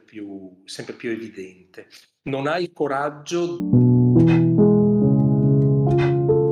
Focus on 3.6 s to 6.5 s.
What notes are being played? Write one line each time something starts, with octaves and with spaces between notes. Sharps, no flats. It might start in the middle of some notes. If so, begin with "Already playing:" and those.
Already playing: F#3 A3 D4
B2
E3
G#3
C#3
C#3
F4
A4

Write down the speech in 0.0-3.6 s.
più, sempre più evidente. Non ha il coraggio